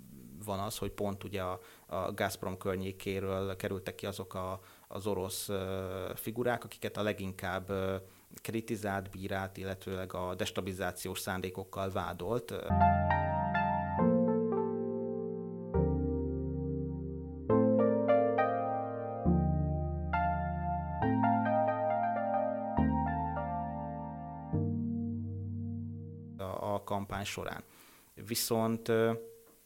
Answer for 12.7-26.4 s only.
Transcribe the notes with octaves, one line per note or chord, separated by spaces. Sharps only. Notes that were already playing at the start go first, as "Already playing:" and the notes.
Already playing: F2 D3 G3 D#5 F5 G5 A5
F5 A5
G5 A#5
F5 A5
A2 F3 A#3 A4 C5
A4
G4
A4
D#2 D3 F3 C4 G4 A#4
A2 A3 C4 A4 C5
A#4 D5
D5 F5
D#5 G5
D#2 D3 F3
F5 A5
A2 A3 C4 G5 A#5
F5 A5
D#5 G5
D#5 G5
F5
G5
D5 F5
D#5 G5
D#2 D#3 A3 C4 G5 A#5
F5 A5
D5 F5
G2 D#3 A#3